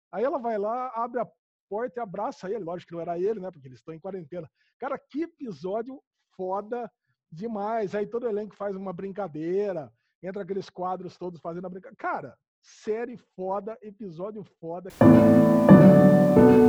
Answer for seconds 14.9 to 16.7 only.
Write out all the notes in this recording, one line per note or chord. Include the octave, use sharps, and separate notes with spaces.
A2 E3 B3 D5
D3 F#3 B3 D5
B2 B3 A4